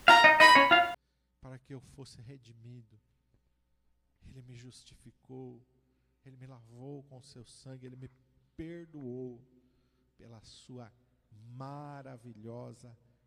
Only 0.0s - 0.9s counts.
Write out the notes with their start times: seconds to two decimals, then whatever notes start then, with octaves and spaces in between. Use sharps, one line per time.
0.08 F4 F5 A#5
0.24 D#4 D#5
0.40 D#4 D#5 B5
0.55 C#4 C#5
0.71 F4 F5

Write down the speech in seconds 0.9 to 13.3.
para que eu fosse redimido ele me justificou, Ele me lavou com seu sangue, Ele me perdoou pela sua maravilhosa